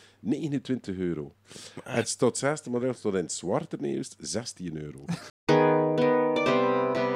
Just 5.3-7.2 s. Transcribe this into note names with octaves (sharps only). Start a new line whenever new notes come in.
D#3 B3 G#4
D#3 B3
D5
C3 G3 B3 C5
C3 G3 B3